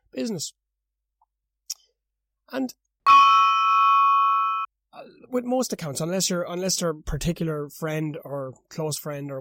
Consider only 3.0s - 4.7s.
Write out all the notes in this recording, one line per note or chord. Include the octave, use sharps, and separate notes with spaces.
C#6 E6 D#7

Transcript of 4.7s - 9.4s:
uh, with most accounts, unless you're unless they're a particular friend or close friend or